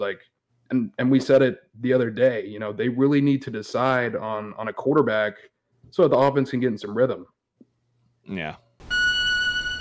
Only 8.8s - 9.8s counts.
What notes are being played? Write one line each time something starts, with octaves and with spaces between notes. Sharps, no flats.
F#6